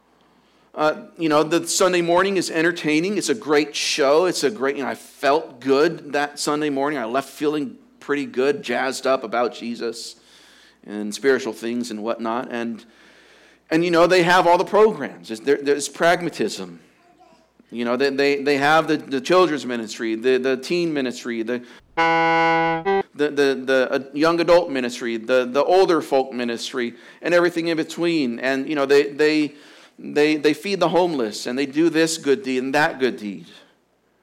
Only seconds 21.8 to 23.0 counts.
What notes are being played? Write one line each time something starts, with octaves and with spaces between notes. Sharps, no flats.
E3
G3